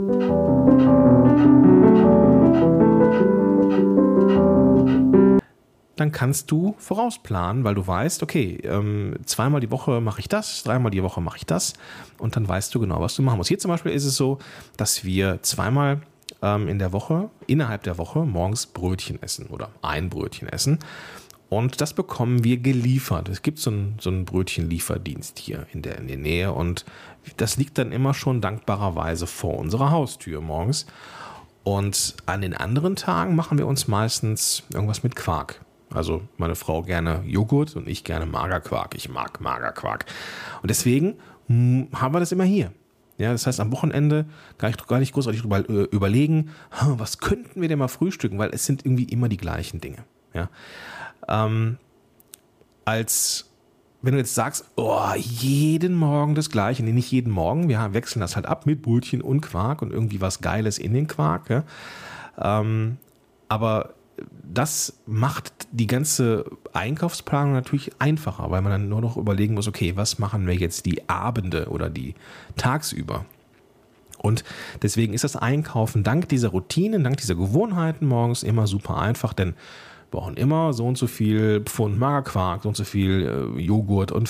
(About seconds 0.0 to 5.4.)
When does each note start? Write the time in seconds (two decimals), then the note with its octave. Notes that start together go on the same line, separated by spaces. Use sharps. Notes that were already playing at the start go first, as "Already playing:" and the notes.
Already playing: G3
0.08 B3
0.28 E2
0.47 C3
0.67 C4
0.86 E2
1.05 B2
1.25 D4
1.44 C3
1.63 F#3
1.83 A3
2.03 E2
2.23 C3
2.42 E4
2.61 E3
2.80 A3
3.00 B4
3.20 G3
3.39 D4
3.58 B4
3.78 G3
3.97 C4
4.16 G3
4.36 E2
4.55 C3
4.75 C3
4.94 C3
5.13 G3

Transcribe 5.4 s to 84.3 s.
dann kannst du vorausplanen, weil du weißt, okay, ähm, zweimal die Woche mache ich das, dreimal die Woche mache ich das und dann weißt du genau, was du machen musst. Hier zum Beispiel ist es so, dass wir zweimal ähm, in der Woche, innerhalb der Woche, morgens Brötchen essen oder ein Brötchen essen. Und das bekommen wir geliefert. Es gibt so einen, so einen Brötchenlieferdienst hier in der, in der Nähe und das liegt dann immer schon dankbarerweise vor unserer Haustür morgens. Und an den anderen Tagen machen wir uns meistens irgendwas mit Quark. Also meine Frau gerne Joghurt und ich gerne Magerquark. Ich mag Magerquark. Und deswegen hm, haben wir das immer hier. Ja, das heißt, am Wochenende gar nicht, gar nicht großartig drüber, äh, überlegen, was könnten wir denn mal frühstücken, weil es sind irgendwie immer die gleichen Dinge. Ja ähm, als wenn du jetzt sagst, oh, jeden Morgen das Gleiche, nee, nicht jeden Morgen, wir wechseln das halt ab mit Brötchen und Quark und irgendwie was Geiles in den Quark. Ja? Ähm, aber das macht die ganze Einkaufsplanung natürlich einfacher, weil man dann nur noch überlegen muss, okay, was machen wir jetzt die Abende oder die tagsüber? Und deswegen ist das Einkaufen dank dieser Routinen, dank dieser Gewohnheiten morgens immer super einfach, denn brauchen immer so und so viel Pfund Magerquark, so und so viel äh, Joghurt und